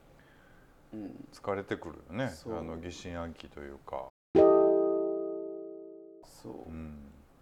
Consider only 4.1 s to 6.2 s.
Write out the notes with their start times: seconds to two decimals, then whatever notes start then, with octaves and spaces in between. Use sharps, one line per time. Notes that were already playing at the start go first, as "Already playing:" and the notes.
4.35 E4 G4 A4 D#5